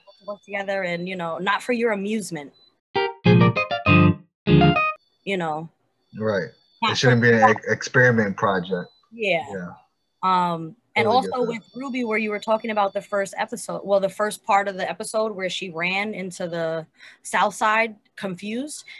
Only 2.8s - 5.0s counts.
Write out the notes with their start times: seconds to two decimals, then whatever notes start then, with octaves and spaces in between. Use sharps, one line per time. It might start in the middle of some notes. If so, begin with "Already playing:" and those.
2.96 G4 A#4
3.26 C2 A#2 F3 G#3 G#4 C5
3.41 A#4 D5
3.56 C5 D#5
3.71 D5 F5
3.86 G2 D3 F3 C5 D#5
4.47 D#2 D3 F3 G#3
4.61 F5
4.76 D#5